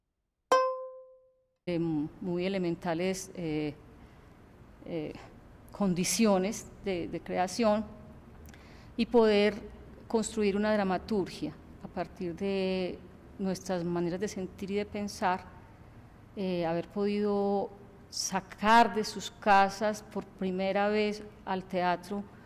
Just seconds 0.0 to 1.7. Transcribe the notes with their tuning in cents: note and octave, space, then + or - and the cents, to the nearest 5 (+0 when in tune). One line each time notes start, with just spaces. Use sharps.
C5 -20